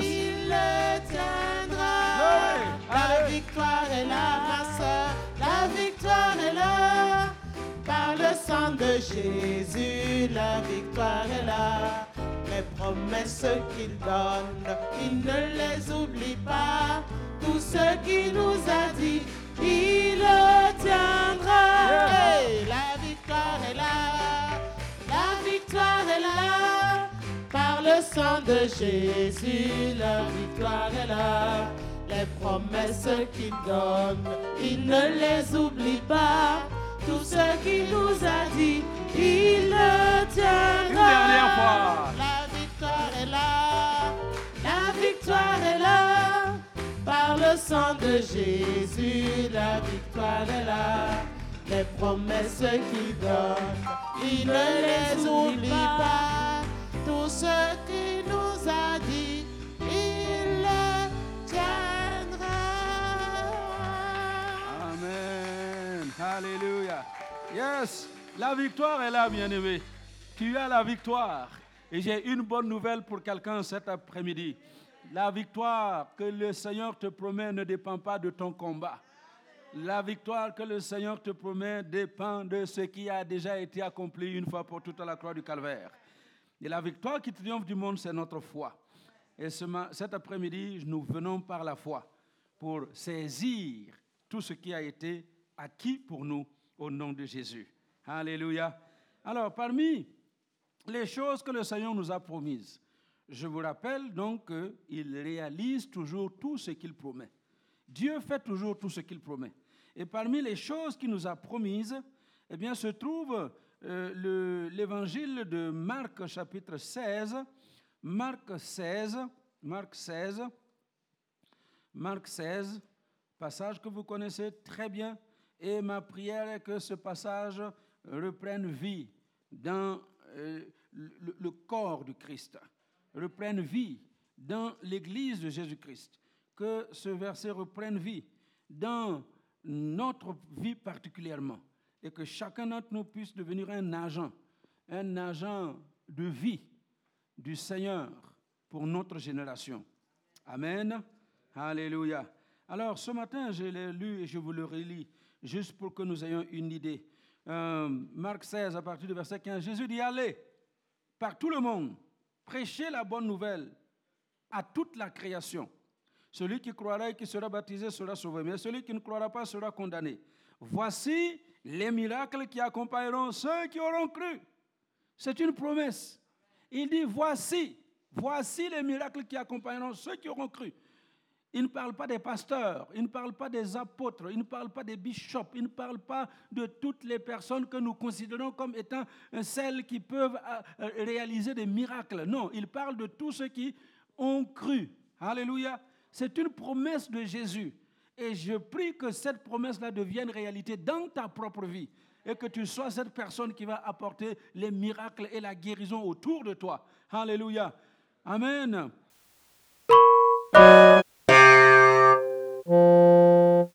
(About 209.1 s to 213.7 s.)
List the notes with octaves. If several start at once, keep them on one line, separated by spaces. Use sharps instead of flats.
A#4 B5 C#6
F#3 D5 D#5 G#5 B5 D6 F#6
C3
F3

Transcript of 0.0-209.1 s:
il le tiendra. La victoire est là, ma soeur. La victoire est là. Par le sang de Jésus, la victoire est là. Les promesses qu'il donne, il ne les oublie pas. Tout ce qu'il nous a dit, il le tiendra. Yeah. Hey, la victoire est là. La victoire est là. Le sang de Jésus, la victoire est là. Les promesses qu'il donne, il ne les oublie pas. Tout ce qu'il nous a dit, il le tiendra. Une dernière fois. La victoire est là. La victoire est là. Par le sang de Jésus, la victoire est là. Les promesses qu'il donne, il ne les oublie pas. Tout ce qu'il nous a dit, il le tiendra. Amen. Alléluia. Yes, la victoire est là, bien-aimé. Tu as la victoire. Et j'ai une bonne nouvelle pour quelqu'un cet après-midi. La victoire que le Seigneur te promet ne dépend pas de ton combat. La victoire que le Seigneur te promet dépend de ce qui a déjà été accompli une fois pour toutes à la croix du calvaire. Et la victoire qui triomphe du monde, c'est notre foi. Et ce cet après-midi, nous venons par la foi pour saisir tout ce qui a été acquis pour nous au nom de Jésus. Alléluia. Alors, parmi les choses que le Seigneur nous a promises, je vous rappelle donc qu'il réalise toujours tout ce qu'il promet. Dieu fait toujours tout ce qu'il promet. Et parmi les choses qu'il nous a promises, eh bien, se trouve euh, le- l'évangile de Marc chapitre 16, Marc 16, Marc 16, Marc 16, passage que vous connaissez très bien. Et ma prière est que ce passage reprenne vie dans euh, le, le corps du Christ, reprenne vie dans l'Église de Jésus-Christ. Que ce verset reprenne vie dans notre vie particulièrement. Et que chacun d'entre nous puisse devenir un agent, un agent de vie du Seigneur pour notre génération. Amen. Alléluia. Alors, ce matin, je l'ai lu et je vous le relis, juste pour que nous ayons une idée. Euh, Marc 16, à partir du verset 15, Jésus dit, allez par tout le monde, prêchez la bonne nouvelle à toute la création. Celui qui croira et qui sera baptisé sera sauvé, mais celui qui ne croira pas sera condamné. Voici les miracles qui accompagneront ceux qui auront cru. C'est une promesse. Il dit, voici, voici les miracles qui accompagneront ceux qui auront cru. Il ne parle pas des pasteurs, il ne parle pas des apôtres, il ne parle pas des bishops, il ne parle pas de toutes les personnes que nous considérons comme étant celles qui peuvent euh, réaliser des miracles. Non, il parle de tous ceux qui ont cru. Alléluia. C'est une promesse de Jésus. Et je prie que cette promesse-là devienne réalité dans ta propre vie. Et que tu sois cette personne qui va apporter les miracles et la guérison autour de toi. Alléluia. Amen.